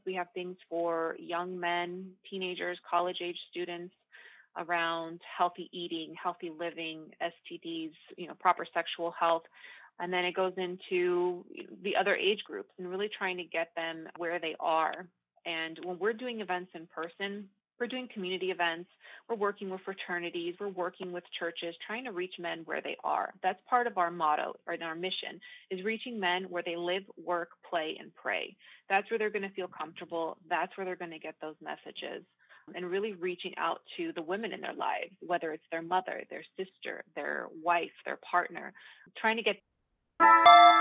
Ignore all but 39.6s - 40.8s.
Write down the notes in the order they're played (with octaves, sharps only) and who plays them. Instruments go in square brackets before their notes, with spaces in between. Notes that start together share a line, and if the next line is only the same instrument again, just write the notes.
[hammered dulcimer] E4 E5 A5
[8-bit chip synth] F5 D6